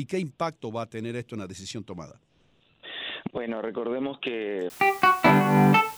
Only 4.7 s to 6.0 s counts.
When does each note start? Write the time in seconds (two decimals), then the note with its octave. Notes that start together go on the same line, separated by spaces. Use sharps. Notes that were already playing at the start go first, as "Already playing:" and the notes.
4.81 G4
5.03 F#4
5.24 D3 G3 B3 D4 E4
5.41 F#4
5.74 A4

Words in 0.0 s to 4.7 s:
qué impacto va a tener esto en la decisión tomada? Bueno, recordemos que